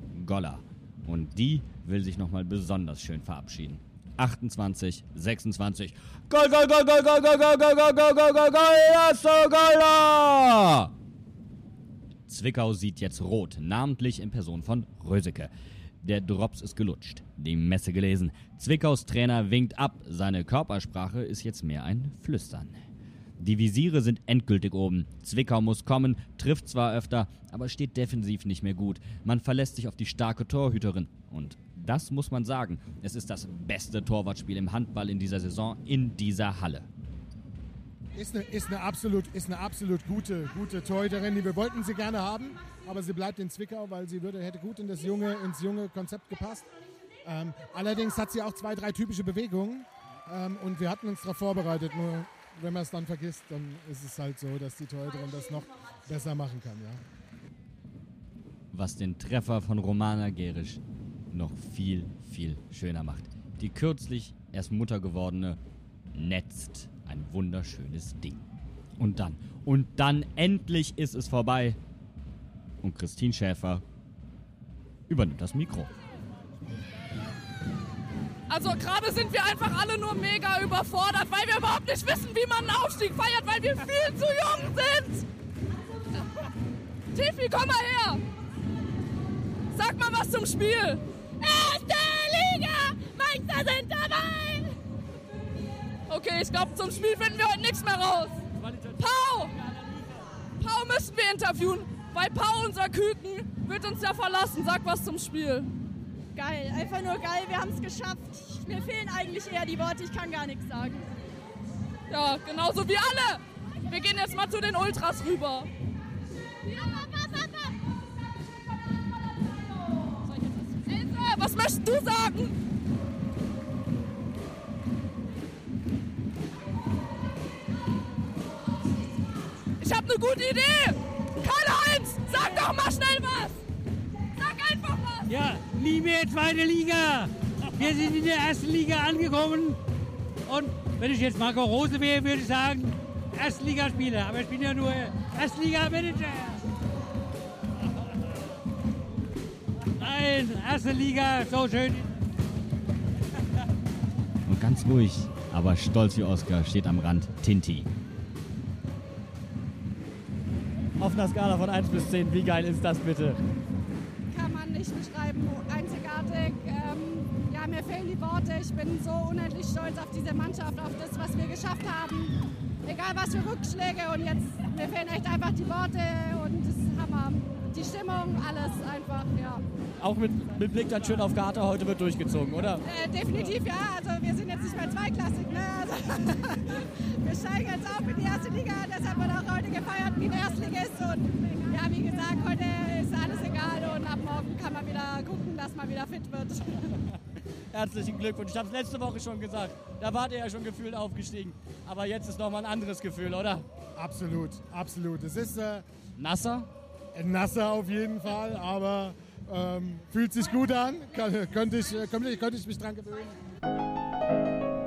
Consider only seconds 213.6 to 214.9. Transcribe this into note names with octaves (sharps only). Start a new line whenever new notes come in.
D#3 G#3 C4 F#5
G#5
A5
F#5
D#5
D#3 G#3 C4 E5
D#5
C#5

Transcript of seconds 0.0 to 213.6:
Golla. Und die will sich nochmal besonders schön verabschieden. 28, 26. Goal, Goal, Goal, Goal, Goal, Goal, Goal, Goal, Goal, Goal, Goal, Goal, Goal, Goal, Zwickau sieht jetzt rot, namentlich in Person von Röseke. Der Drops ist gelutscht, die Messe gelesen. Zwickaus Trainer winkt ab, seine Körpersprache ist jetzt mehr ein Flüstern. Die Visiere sind endgültig oben. Zwickau muss kommen, trifft zwar öfter, aber steht defensiv nicht mehr gut. Man verlässt sich auf die starke Torhüterin und Das muss man sagen. Es ist das beste Torwartspiel im Handball in dieser Saison in dieser Halle. Ist eine, ist eine, absolut, ist eine absolut gute, gute Torhüterin. Wir wollten sie gerne haben, aber sie bleibt in Zwickau, weil sie würde, hätte gut in das junge, ins junge Konzept gepasst. Ähm, allerdings hat sie auch zwei, drei typische Bewegungen ähm, und wir hatten uns darauf vorbereitet. Nur wenn man es dann vergisst, dann ist es halt so, dass die Torhüterin das noch besser machen kann. Ja. Was den Treffer von Romana Gerisch noch viel, viel schöner macht. Die kürzlich erst Mutter gewordene netzt ein wunderschönes Ding. Und dann, und dann endlich ist es vorbei. Und Christine Schäfer übernimmt das Mikro. Also gerade sind wir einfach alle nur mega überfordert, weil wir überhaupt nicht wissen, wie man einen Aufstieg feiert, weil wir viel zu jung sind. Tiffy, komm mal her. Sag mal was zum Spiel. Erste Liga, Meister sind dabei. Okay, ich glaube, zum Spiel finden wir heute nichts mehr raus. Pau! Pau müssen wir interviewen, weil Pau, unser Küken, wird uns ja verlassen. Sag was zum Spiel. Geil, einfach nur geil, wir haben es geschafft. Mir fehlen eigentlich eher die Worte, ich kann gar nichts sagen. Ja, genauso wie alle. Wir gehen jetzt mal zu den Ultras rüber. Was möchtest du sagen? Habe eine gute Idee. Karl-Heinz, sag doch mal schnell was. Sag einfach was. Ja, nie mehr zweite Liga. Wir sind in der ersten Liga angekommen. Und wenn ich jetzt Marco Rose wäre, würde ich sagen, Erstligaspieler. Aber ich bin ja nur Erstliga-Manager. Nein, erste Liga, so schön. Und ganz ruhig, aber stolz wie Oscar steht am Rand Tinti. Einer Skala von 1 bis 10, wie geil ist das bitte? Kann man nicht beschreiben. Einzigartig. Ähm, ja, mir fehlen die Worte. Ich bin so unendlich stolz auf diese Mannschaft, auf das, was wir geschafft haben. Egal was für Rückschläge und jetzt, mir fehlen echt einfach die Worte und das ist Hammer. Die Stimmung, alles einfach, ja. Auch mit, mit Blick dann schön auf Karte, heute wird durchgezogen, oder? Äh, definitiv ja. Also wir sind jetzt nicht mehr zweiklassig. Ne? Also, wir steigen jetzt auf in die erste Liga. Deshalb wird auch heute gefeiert wie ein Erstligist. Und ja, wie gesagt, heute ist alles egal und ab morgen kann man wieder gucken, dass man wieder fit wird. Herzlichen Glückwunsch. Ich habe es letzte Woche schon gesagt. Da wart ihr ja schon gefühlt aufgestiegen. Aber jetzt ist nochmal ein anderes Gefühl, oder? Absolut, absolut. Es ist äh, Nasser? Nasser auf jeden Fall, aber ähm, fühlt sich gut an. Könnte, ich, könnte ich mich dran gewöhnen.